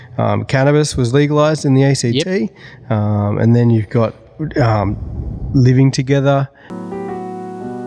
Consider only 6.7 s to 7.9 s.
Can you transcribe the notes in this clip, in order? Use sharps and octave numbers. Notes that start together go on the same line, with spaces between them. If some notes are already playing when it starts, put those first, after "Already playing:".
Already playing: A2 F#3 B3
G4
F#4
B2 G3 B3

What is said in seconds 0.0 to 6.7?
um, cannabis was legalized in the ACT, um, and then you've got um, living together.